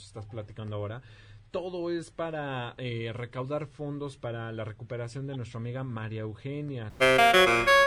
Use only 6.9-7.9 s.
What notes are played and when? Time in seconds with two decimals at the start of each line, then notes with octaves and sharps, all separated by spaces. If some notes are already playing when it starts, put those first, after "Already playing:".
7.01 C3
7.18 A#3
7.34 F#3
7.46 A#2
7.67 C#5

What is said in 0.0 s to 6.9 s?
estás platicando ahora. Todo es para eh, recaudar fondos para la recuperación de nuestra amiga María Eugenia.